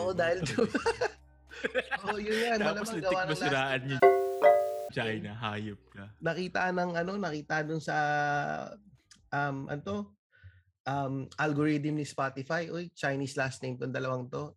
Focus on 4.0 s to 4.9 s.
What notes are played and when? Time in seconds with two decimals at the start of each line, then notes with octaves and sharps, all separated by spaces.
4.02 G4 C5 F5
4.42 A4 D5 F5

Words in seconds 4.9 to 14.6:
China. Hayop ka. nakita ng ano, nakita dun sa um ano um algorithm ni Spotify, uy, Chinese last name tong dalawang to.